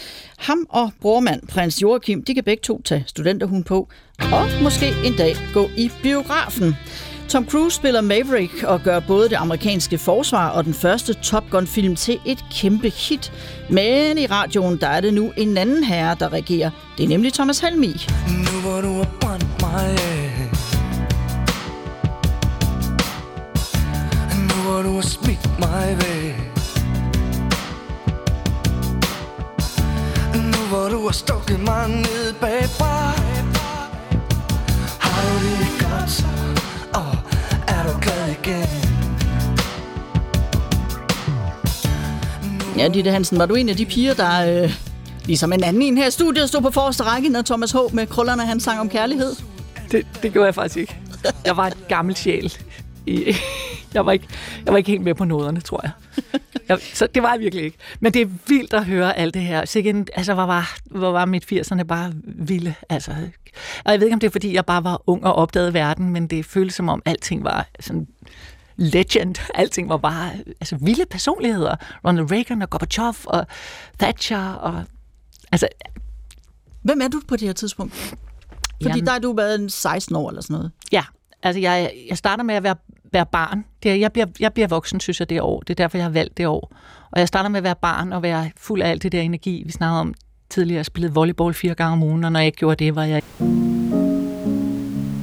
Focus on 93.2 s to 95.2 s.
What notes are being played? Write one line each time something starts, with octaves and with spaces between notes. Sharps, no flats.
F#2 D#3 F#3 A#3 F4
F#3 C#4 G#4 D#5
A#2 G#3 C#4
C#2 C#3 G#3